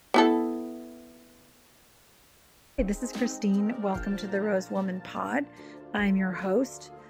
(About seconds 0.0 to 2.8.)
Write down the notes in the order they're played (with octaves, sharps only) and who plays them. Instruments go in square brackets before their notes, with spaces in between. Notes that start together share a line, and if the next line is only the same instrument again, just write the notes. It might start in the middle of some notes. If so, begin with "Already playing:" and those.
[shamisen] B3 E4 A4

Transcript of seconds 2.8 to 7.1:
Hi, this is Christine. Welcome to the Rose Woman Pod. I'm your host.